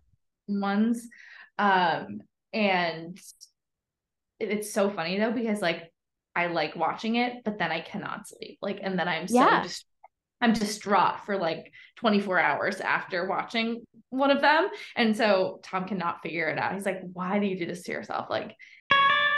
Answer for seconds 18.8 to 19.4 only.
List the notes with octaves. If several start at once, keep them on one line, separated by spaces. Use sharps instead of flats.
C#5
D5